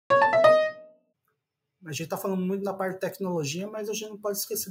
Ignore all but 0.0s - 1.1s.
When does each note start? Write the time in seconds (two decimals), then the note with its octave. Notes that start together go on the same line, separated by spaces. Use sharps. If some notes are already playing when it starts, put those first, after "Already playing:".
0.10 C#5
0.22 A5
0.33 E5
0.44 D#5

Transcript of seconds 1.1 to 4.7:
a gente está falando muito da parte de tecnologia, mas a gente não pode esquecer